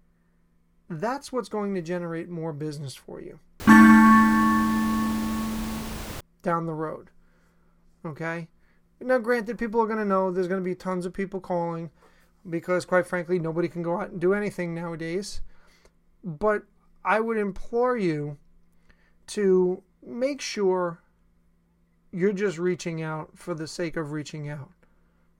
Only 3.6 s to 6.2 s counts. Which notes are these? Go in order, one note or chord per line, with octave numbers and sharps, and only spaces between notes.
A3 C#4 D#4 A5 C#6 A6